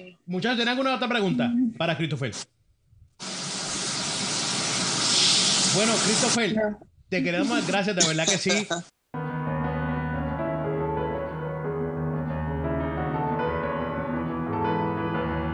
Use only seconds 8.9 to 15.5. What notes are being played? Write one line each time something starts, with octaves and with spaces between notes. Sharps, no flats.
D#3 B3
D#3
D#2
F#3 B3
F#3
B3
D#2
D#2 C#4
D#2
E4
D#3
D#2 G#4
F#3 A4
D#2 B4
F#3 C#5
D#3
B4
F#3
E2 G#4
E2
D#3
D#2
D#2
C#3
C#3 E4
C#3 D#4
D#2 F#4
B2 A4
E2
B4
E2
E2 C#5
B2
B2
E3
E3
G#2
A4
E3 B4
E3
E3
D#2 B4
F#3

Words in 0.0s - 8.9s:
Muchachos, ¿tienen alguna otra pregunta para Christopher? Bueno, Christopher, te queremos dar gracias, de verdad que sí.